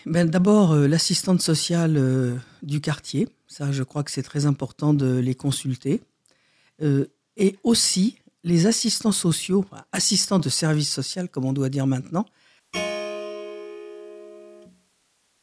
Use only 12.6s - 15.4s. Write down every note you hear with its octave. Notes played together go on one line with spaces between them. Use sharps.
G#3 F4 C#6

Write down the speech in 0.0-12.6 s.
Ben, D'abord, euh, l'assistante sociale euh, du quartier. Ça, je crois que c'est très important de les consulter. Euh, et aussi les assistants sociaux, assistants de service social, comme on doit dire maintenant,